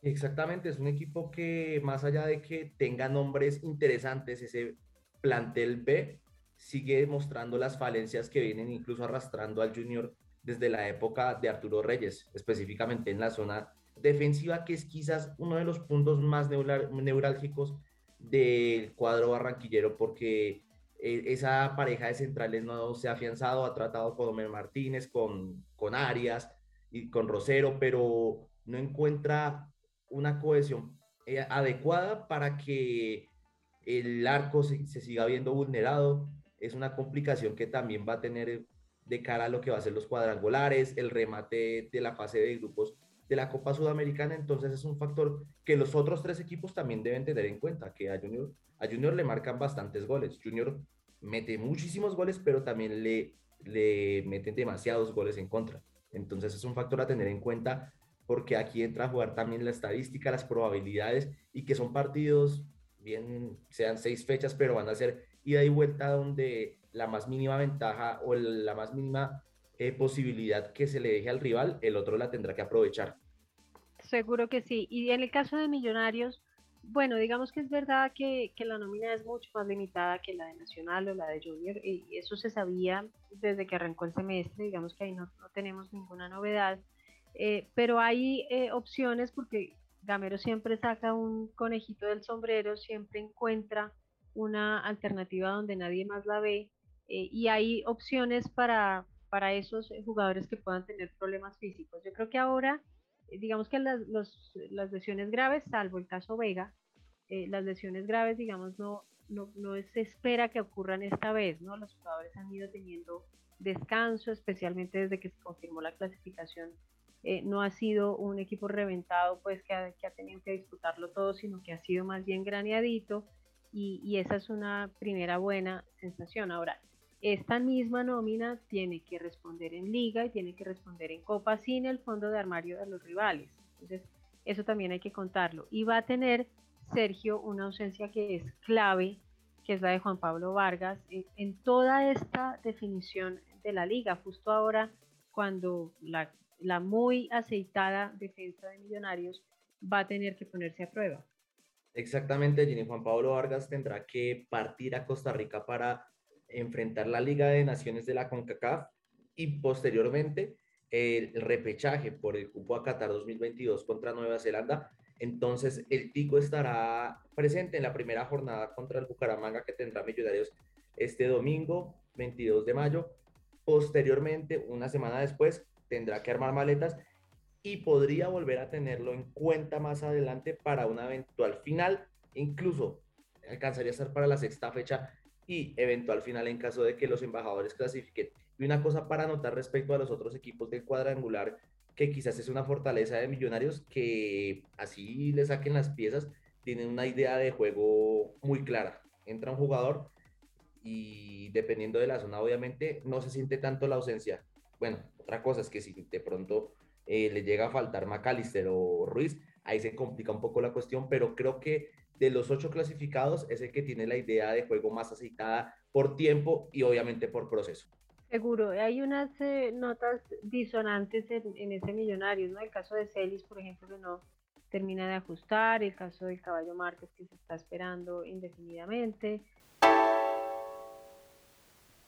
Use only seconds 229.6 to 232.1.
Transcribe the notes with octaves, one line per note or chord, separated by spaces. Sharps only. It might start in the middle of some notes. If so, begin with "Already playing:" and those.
E4 G4 A4 C#5